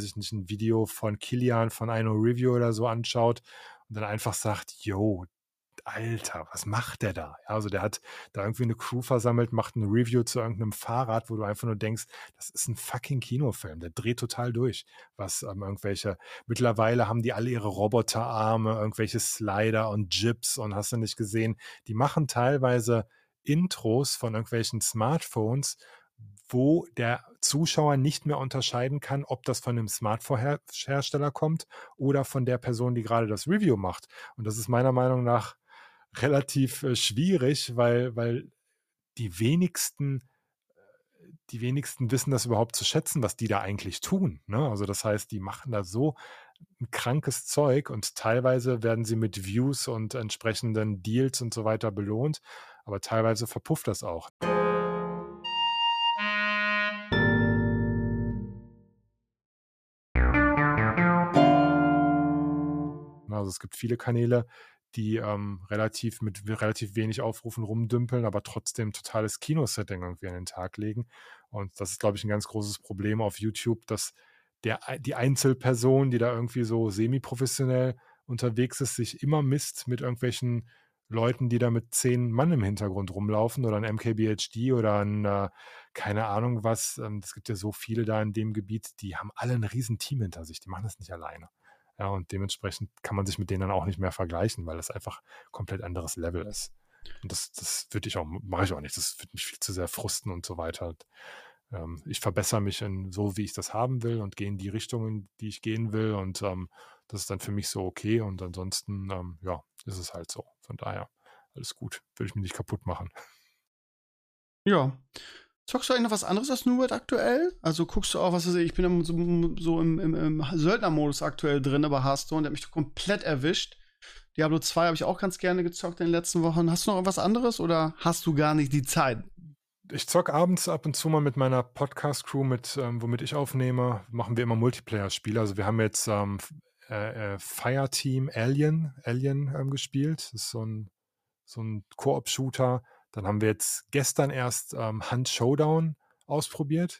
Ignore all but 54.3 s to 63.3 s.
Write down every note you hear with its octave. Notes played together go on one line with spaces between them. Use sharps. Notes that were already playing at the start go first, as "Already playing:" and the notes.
D2 F3 G#3 D#5
A#5
G#3
G#1 A#2 G3 A4 A#4 A6
B1
D4
D3
A2
F3
E2 D3 F4 F5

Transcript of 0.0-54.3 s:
ich nicht, ein Video von Kilian von Ino Review oder so anschaut und dann einfach sagt, yo, Alter, was macht der da? Also der hat da irgendwie eine Crew versammelt, macht eine Review zu irgendeinem Fahrrad, wo du einfach nur denkst, das ist ein fucking Kinofilm, der dreht total durch. Was ähm, irgendwelche, mittlerweile haben die alle ihre Roboterarme, irgendwelche Slider und Jips und hast du nicht gesehen, die machen teilweise Intros von irgendwelchen Smartphones, wo der Zuschauer nicht mehr unterscheiden kann, ob das von dem Smartphone-Hersteller kommt oder von der Person, die gerade das Review macht. Und das ist meiner Meinung nach relativ äh, schwierig, weil, weil die wenigsten äh, die wenigsten wissen das überhaupt zu schätzen, was die da eigentlich tun. Ne? Also das heißt, die machen da so ein krankes Zeug und teilweise werden sie mit Views und entsprechenden Deals und so weiter belohnt, aber teilweise verpufft das auch.